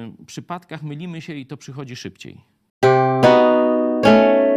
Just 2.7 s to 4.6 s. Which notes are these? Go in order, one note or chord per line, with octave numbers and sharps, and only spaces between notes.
C3 G4
B3 D#4 F#4
A3 C#4 C#5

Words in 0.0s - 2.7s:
y, przypadkach mylimy się i to przychodzi szybciej.